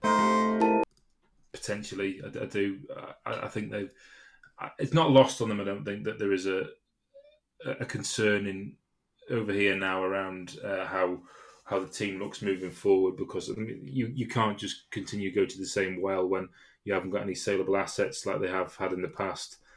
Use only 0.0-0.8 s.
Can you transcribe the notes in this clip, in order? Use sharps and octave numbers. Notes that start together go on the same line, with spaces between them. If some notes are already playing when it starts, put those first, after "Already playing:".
A3 D#4 A#4 C5
C3 F3 A3
E4 A#4 A5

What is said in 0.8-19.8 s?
potentially, I, I do. I, I think they've. It's not lost on them. I don't think that there is a a, concern in over here now around uh, how how the team looks moving forward because I mean, you you can't just continue to go to the same well when you haven't got any saleable assets like they have had in the past.